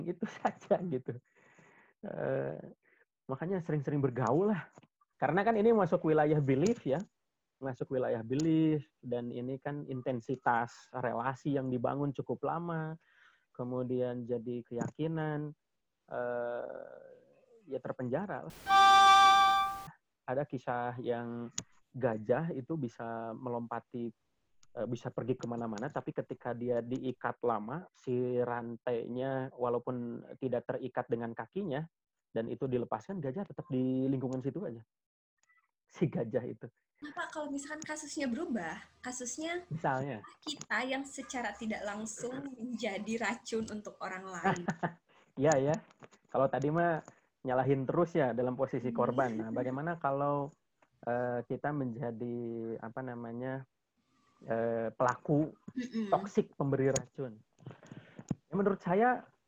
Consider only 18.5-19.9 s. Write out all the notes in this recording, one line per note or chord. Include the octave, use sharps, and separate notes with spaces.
G5 D6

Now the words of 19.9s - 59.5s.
lah. Ada kisah yang gajah itu bisa melompati Eh, bisa pergi ke mana-mana, tapi ketika dia diikat lama, si rantainya walaupun tidak terikat dengan kakinya, dan itu dilepaskan, gajah tetap di lingkungan situ aja. Si gajah itu. Nah, Pak, kalau misalkan kasusnya berubah, kasusnya misalnya kita yang secara tidak langsung menjadi racun untuk orang lain. Iya ya. Kalau tadi mah nyalahin terus ya dalam posisi korban. Nah, bagaimana kalau uh, kita menjadi apa namanya eh, pelaku toksik pemberi racun. Ya, menurut saya